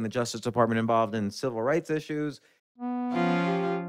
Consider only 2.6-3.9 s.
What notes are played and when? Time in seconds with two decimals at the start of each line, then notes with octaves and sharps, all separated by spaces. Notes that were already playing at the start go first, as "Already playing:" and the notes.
2.78 B3
3.13 F3 C#4 F4
3.47 G4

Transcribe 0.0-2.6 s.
the Justice Department involved in civil rights issues.